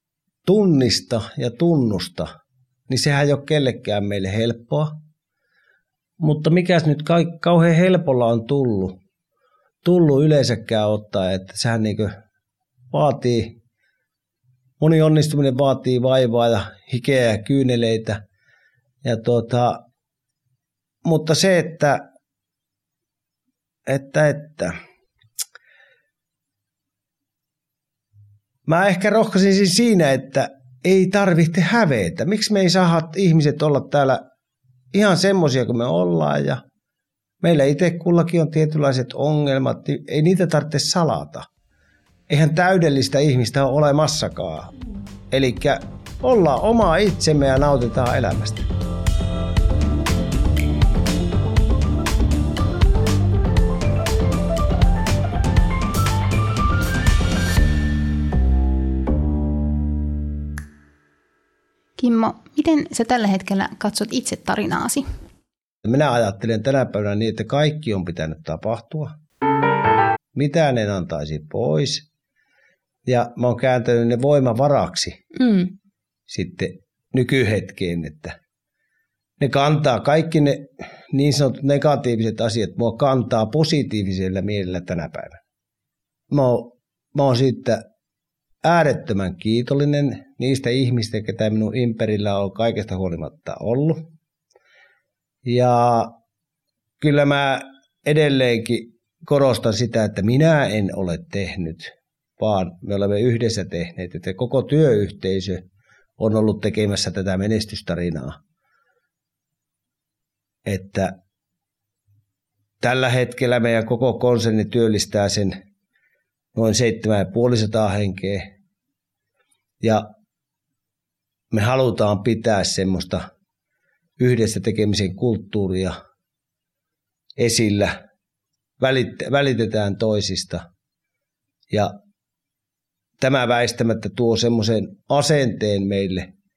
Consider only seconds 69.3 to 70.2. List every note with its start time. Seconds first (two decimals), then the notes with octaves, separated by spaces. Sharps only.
69.42 C#3 A4
69.62 G3 A#4
69.84 A2 A4
69.98 G4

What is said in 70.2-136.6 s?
Mitään en antaisi pois. Ja mä oon kääntänyt ne voimavaraksi mm. sitten nykyhetkeen, että ne kantaa, kaikki ne niin sanotut negatiiviset asiat, mua kantaa positiivisella mielellä tänä päivänä. Mä oon, mä oon siitä äärettömän kiitollinen niistä ihmistä, ketä minun imperillä on kaikesta huolimatta ollut. Ja kyllä mä edelleenkin korostan sitä, että minä en ole tehnyt, vaan me olemme yhdessä tehneet, että koko työyhteisö on ollut tekemässä tätä menestystarinaa. Että tällä hetkellä meidän koko konserni työllistää sen noin 7500 henkeä. Ja me halutaan pitää semmoista yhdessä tekemisen kulttuuria esillä, välitetään toisista ja tämä väistämättä tuo semmoisen asenteen meille